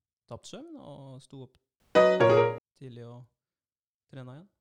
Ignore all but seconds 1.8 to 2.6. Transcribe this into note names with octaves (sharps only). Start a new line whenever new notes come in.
F#3 B4 D#5
A#2 A#4 C#5
G#4
A#4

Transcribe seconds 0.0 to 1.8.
tapt søvn og sto opp